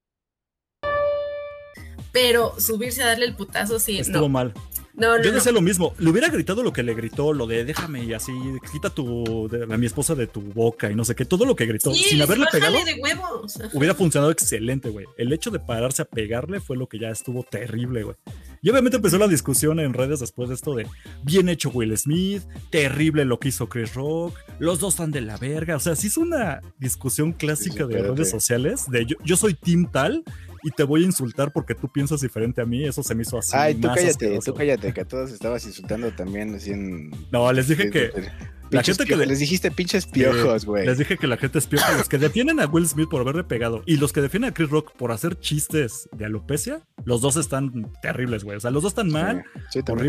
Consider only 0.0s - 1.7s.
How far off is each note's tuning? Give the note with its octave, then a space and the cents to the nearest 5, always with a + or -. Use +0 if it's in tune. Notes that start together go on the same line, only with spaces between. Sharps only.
D5 -20